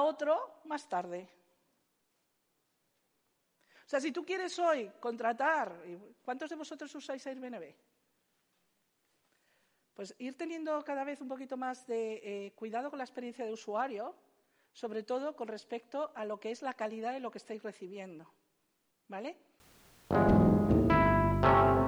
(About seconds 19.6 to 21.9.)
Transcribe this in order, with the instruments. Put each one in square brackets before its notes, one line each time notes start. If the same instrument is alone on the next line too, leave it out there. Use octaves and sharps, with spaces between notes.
[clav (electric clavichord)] G1 E2 G#3
[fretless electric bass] E1 B1 G#2
D#2 A2 C3
[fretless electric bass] G1 [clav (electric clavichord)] E4
[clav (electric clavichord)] C3 A3 C#4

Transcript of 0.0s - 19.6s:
a otro más tarde. O sea, si tú quieres hoy contratar, ¿cuántos de vosotros usáis Airbnb? Pues ir teniendo cada vez un poquito más de eh, cuidado con la experiencia de usuario, sobre todo con respecto a lo que es la calidad de lo que estáis recibiendo. ¿Vale?